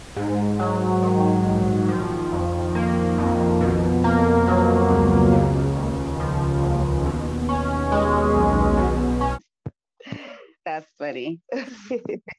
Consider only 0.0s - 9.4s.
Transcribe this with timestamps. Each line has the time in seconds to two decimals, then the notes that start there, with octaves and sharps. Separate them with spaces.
0.16 G#2
0.59 F#3
1.03 D#3
1.45 A#1
1.89 F3
2.32 F2
2.75 A#3
3.18 F2
3.61 B2
4.04 A#3
4.47 F#3
4.90 C#2
5.33 C#3
5.77 D#2
6.20 F3
6.63 D#2
7.06 B2
7.49 C#4
7.92 G#3
8.35 B1
8.77 B2
9.21 C#4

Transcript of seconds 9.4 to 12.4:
That's funny.